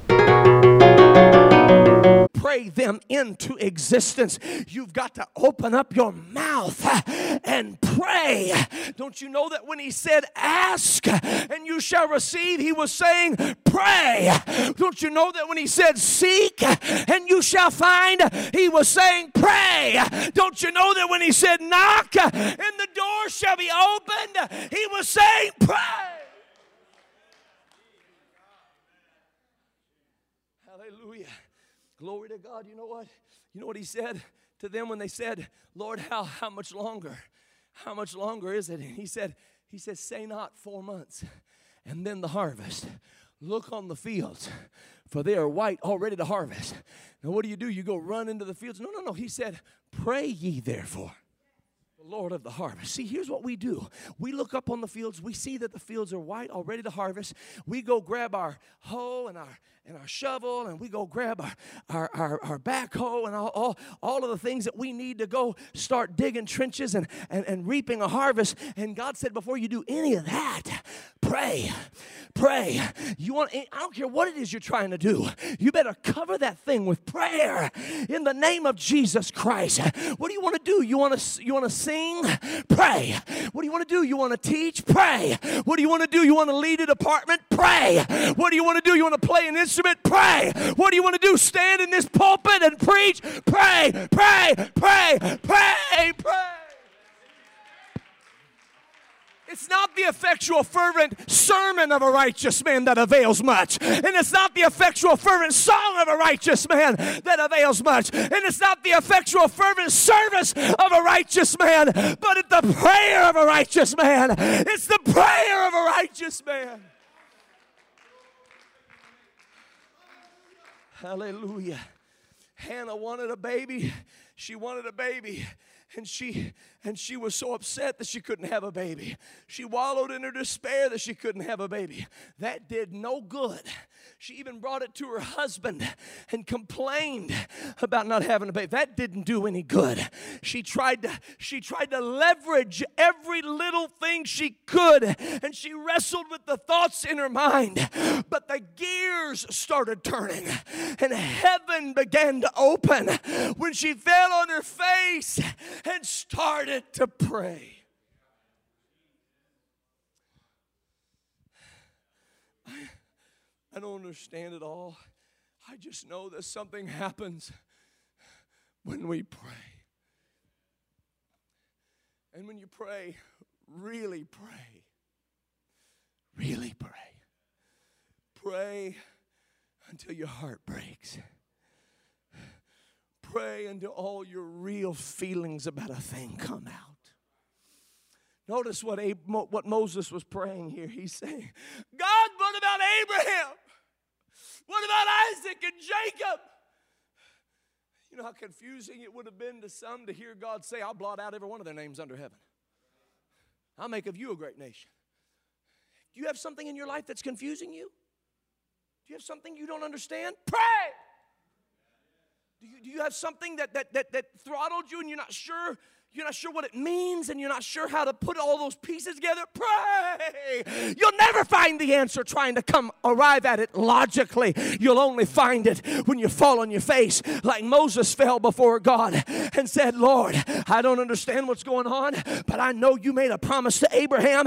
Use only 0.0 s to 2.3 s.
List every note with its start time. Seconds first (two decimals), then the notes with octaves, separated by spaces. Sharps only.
0.09 B2 A#4
0.19 G#4
0.27 B2 F#4 A#4
0.45 B2
0.63 B2
0.80 F#3 F4 G#4
0.97 B2 D#4 F#4
1.15 F#3 F4 G#4
1.32 B2 D4 F4
1.51 A#2 B3 D#4
1.68 F#3
1.86 A#2
2.03 F#3